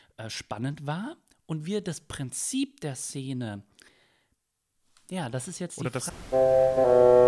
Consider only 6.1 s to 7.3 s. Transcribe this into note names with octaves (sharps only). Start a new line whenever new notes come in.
C3
C3
B2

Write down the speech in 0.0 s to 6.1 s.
äh, spannend war und wir das Prinzip der Szene, ja, das ist jetzt Oder die Frage.